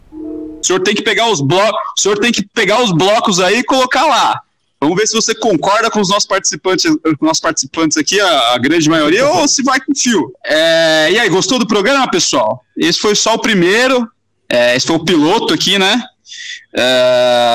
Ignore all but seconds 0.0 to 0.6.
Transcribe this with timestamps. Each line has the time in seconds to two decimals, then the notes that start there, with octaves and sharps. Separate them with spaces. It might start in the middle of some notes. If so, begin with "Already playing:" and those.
0.12 D#4
0.16 F4
0.20 A4
0.24 E5
0.28 A#4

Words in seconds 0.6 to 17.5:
senhor tem que pegar os blocos, o senhor tem que pegar os blocos aí e colocar lá. Vamos ver se você concorda com os nossos participantes, com nossos participantes aqui, a, a grande maioria, ou se vai com fio. É, e aí, gostou do programa, pessoal? Esse foi só o primeiro, é, esse foi o piloto aqui, né? É,